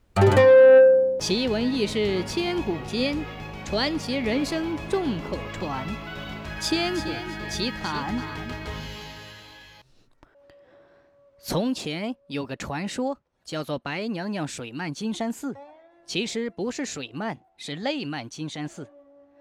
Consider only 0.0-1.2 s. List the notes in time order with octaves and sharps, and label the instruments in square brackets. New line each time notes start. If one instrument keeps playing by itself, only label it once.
[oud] G2
G3
B2
G2
C4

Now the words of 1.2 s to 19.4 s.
奇闻异事千古间，传奇人生众口传。千古奇谈。从前有个传说，叫做白娘娘水漫金山寺。其实不是水漫，是泪漫金山寺。